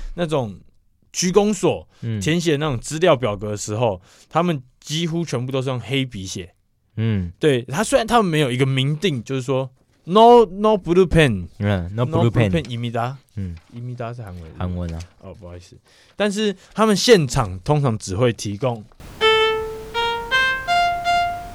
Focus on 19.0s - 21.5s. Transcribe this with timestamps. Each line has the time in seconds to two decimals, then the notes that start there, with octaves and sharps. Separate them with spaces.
19.21 A4
19.95 A#4
20.31 C5
20.68 F5
21.05 F5